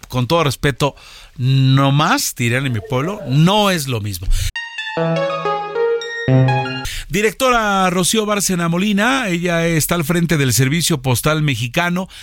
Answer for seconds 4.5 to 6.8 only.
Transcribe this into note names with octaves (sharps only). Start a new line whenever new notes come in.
A#5
A5
E3
C#5
D#6
G#4
A#4
A#6
C3
G#5
F6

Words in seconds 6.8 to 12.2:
Directora Rocío Bárcena Molina, ella está al frente del Servicio Postal Mexicano.